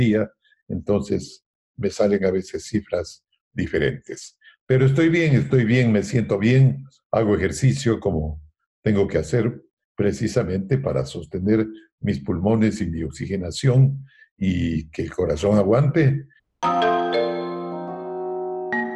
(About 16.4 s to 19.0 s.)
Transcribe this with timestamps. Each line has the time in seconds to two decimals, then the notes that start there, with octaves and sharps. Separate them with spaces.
16.63 F3 C4 G5 A#5 D#6 E6
16.82 A4 E5 G6
17.13 A#4 D5
17.72 D#4
17.88 F#4
18.73 A#3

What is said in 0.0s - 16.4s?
día, entonces me salen a veces cifras diferentes. Pero estoy bien, estoy bien, me siento bien, hago ejercicio como tengo que hacer precisamente para sostener mis pulmones y mi oxigenación y que el corazón aguante.